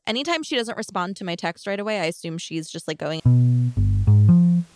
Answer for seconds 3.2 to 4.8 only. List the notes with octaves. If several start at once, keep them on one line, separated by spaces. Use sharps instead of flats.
B2
G1
G#2
F3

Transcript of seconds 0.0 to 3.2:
Anytime she doesn't respond to my text right away, I assume she's just like going